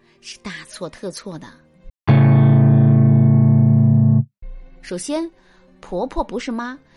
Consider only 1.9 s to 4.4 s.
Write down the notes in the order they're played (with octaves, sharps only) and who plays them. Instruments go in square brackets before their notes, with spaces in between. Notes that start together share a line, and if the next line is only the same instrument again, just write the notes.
[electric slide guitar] A2 C#3 A3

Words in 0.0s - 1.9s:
是大错特错的。